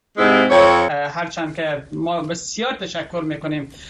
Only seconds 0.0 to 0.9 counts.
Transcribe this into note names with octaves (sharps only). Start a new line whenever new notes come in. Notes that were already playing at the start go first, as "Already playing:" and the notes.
G#2 C3 G#3 C4 E4
F2 C4 C#5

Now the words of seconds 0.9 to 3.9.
هرچند که ما بسیار تشکر می‌کنیم